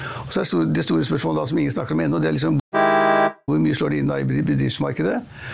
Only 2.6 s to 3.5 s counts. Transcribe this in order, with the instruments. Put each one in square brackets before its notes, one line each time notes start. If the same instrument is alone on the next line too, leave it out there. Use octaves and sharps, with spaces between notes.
[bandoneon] D#3 G#3 E4 G4